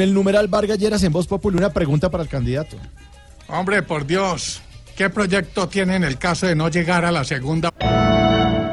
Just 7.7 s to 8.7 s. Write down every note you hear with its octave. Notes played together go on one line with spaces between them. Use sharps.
A#1 E2 G2 A3 E4 F#5